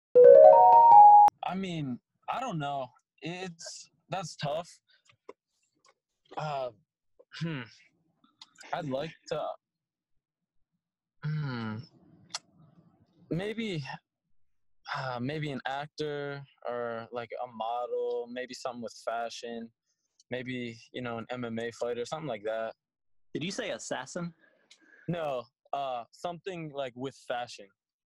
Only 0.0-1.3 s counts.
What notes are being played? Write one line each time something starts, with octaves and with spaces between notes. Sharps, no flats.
B4
C#5
D#5
F#5
A#5
A#5
G#5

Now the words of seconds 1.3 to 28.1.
I mean, I don't know. It's that's tough. Uh, hmm. I'd like to. Hmm. Maybe, uh, maybe an actor or like a model. Maybe something with fashion. Maybe you know an MMA fighter, something like that. Did you say assassin? No, uh, something like with fashion.